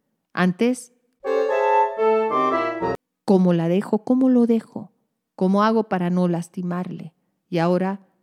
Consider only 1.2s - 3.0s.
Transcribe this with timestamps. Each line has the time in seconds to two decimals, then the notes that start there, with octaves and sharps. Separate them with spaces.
1.24 C#4 G4 A4 C5 C#5
1.49 G#4 C5 C#5 E5 A5
1.97 A3 A4
2.30 F#2 D#3 C4 G4 C6 D6
2.51 A#2 E4 E5
2.80 C2 F2 B2 F#3 A#5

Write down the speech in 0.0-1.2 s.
Antes,